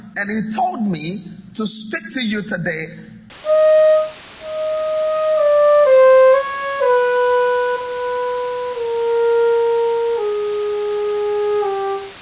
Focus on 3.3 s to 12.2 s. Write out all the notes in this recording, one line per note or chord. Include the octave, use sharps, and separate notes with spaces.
D#5
D#5
D5
C5
C#5
B4
B4
A#4
G#4
G4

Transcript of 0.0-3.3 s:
and He told me to speak to you today